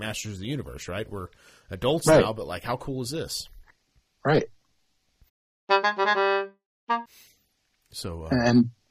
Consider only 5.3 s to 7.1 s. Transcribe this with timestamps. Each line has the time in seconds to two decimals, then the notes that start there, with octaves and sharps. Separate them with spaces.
5.70 G3
5.84 G#3
5.98 G3
6.05 G#3
6.15 G3
6.90 A#3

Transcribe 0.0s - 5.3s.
Masters of the Universe, right? We're adults Right. now, but like, how cool is this? Right.